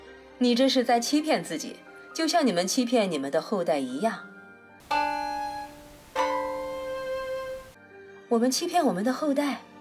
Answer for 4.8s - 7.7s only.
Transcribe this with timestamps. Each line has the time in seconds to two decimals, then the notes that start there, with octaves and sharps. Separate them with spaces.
4.91 D4 G#5
6.16 D3 D4 C5 B5